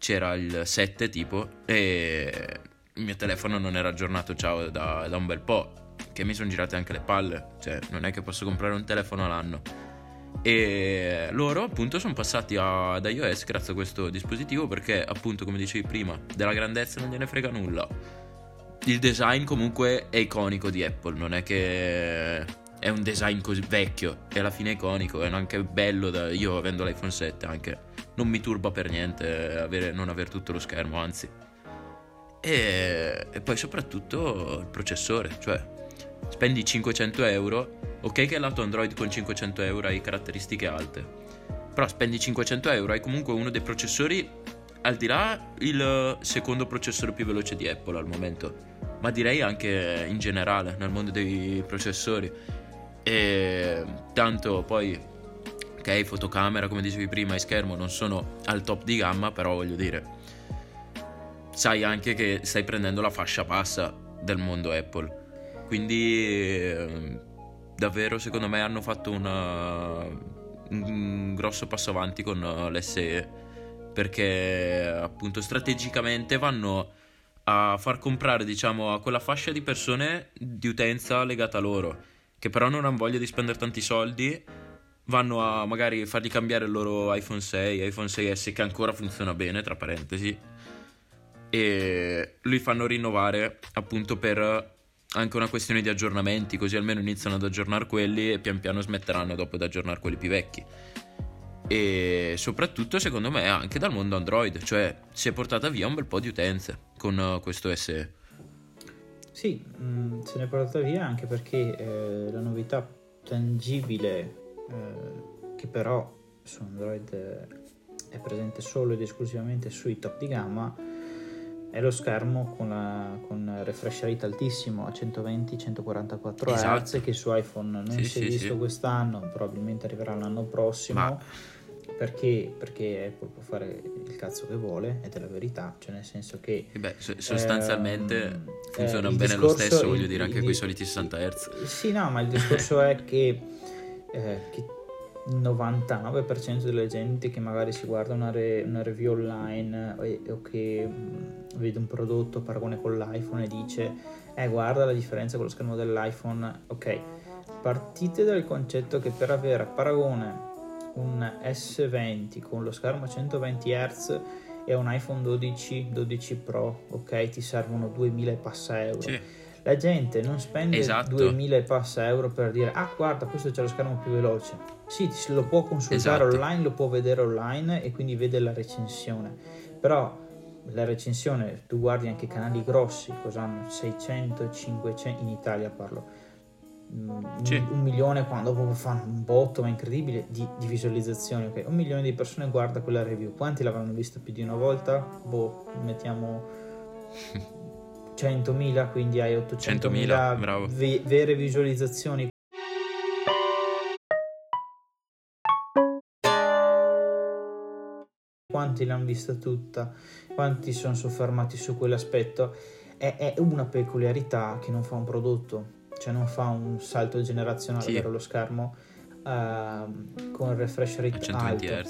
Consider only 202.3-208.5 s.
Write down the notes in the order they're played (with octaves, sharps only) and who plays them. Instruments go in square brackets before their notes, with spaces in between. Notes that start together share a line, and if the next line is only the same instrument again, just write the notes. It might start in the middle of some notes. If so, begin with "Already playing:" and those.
[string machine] F#4 G4 A#5
[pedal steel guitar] D5 B5 C6
[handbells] D#5
B5
A5 C#6
C#4 C#5 B5
[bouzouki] G#3 D4 D5